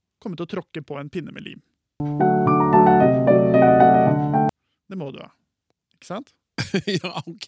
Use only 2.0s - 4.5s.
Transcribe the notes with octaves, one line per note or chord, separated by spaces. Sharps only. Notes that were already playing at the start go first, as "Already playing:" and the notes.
Already playing: D3
F#3 A3 F#5
D3 D6
A#5
F#3 A3 A5
F#5
C3 D#5
F#3 A3 D5
C3 D#5
F#5
D#5
F#3 A3 F#5
D#5
D3 F#5
A3 G5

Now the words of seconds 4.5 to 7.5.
Det må du ha. Ikke sant? ja, ok.